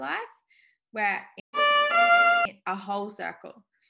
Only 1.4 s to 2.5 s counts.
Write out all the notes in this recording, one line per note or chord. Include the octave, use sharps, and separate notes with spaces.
D5
F5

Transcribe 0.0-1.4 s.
life, we're